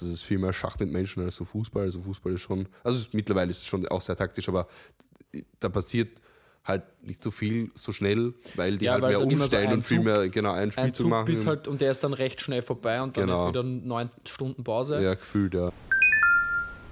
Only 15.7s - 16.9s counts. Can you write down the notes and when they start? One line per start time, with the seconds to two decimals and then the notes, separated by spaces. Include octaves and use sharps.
15.91 G6
16.02 D#7
16.12 A6
16.23 F6